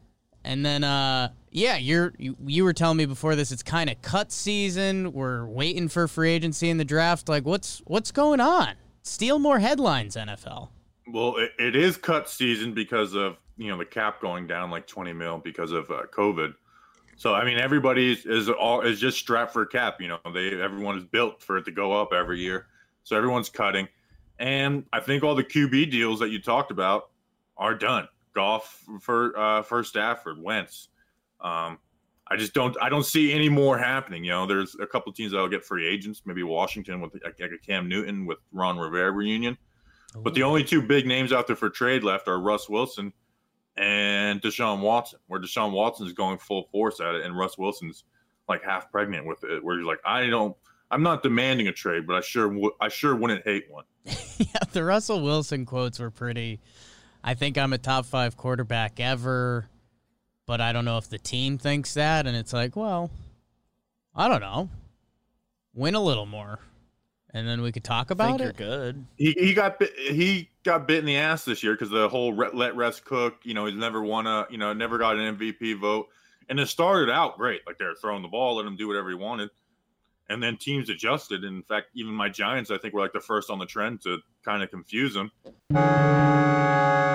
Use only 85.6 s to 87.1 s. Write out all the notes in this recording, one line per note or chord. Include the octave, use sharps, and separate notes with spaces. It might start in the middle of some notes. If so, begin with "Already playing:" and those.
D3
E3 C#4 G#4 C#5 F#5
D3
C#3
D3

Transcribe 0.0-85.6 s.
And then, uh, yeah, you're you, you were telling me before this. It's kind of cut season. We're waiting for free agency in the draft. Like, what's what's going on? Steal more headlines, NFL. Well, it, it is cut season because of you know the cap going down like 20 mil because of uh, COVID. So I mean, everybody is, all is just strapped for cap. You know, they everyone is built for it to go up every year. So everyone's cutting, and I think all the QB deals that you talked about are done. Goff for uh, for Stafford, Wentz. Um, I just don't I don't see any more happening. You know, there's a couple teams that'll get free agents. Maybe Washington with like a Cam Newton with Ron Rivera reunion. But the only two big names out there for trade left are Russ Wilson and Deshaun Watson, where Deshaun Watson is going full force at it, and Russ Wilson's like half pregnant with it, where he's like, I don't, I'm not demanding a trade, but I sure, w- I sure wouldn't hate one. yeah, the Russell Wilson quotes were pretty. I think I'm a top five quarterback ever, but I don't know if the team thinks that. And it's like, well, I don't know. Win a little more, and then we could talk I about think you're it. good. He, he got bit, he got bit in the ass this year because the whole re- let Russ cook. You know, he's never won a, you know, never got an MVP vote, and it started out great. Like they're throwing the ball, let him do whatever he wanted, and then teams adjusted. And in fact, even my Giants, I think, were like the first on the trend to kind of confuse him.